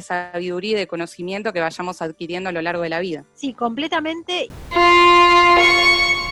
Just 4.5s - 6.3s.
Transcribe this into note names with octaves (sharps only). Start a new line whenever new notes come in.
F4
C#6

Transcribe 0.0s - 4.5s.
sabiduría y de conocimiento que vayamos adquiriendo a lo largo de la vida. Sí, completamente.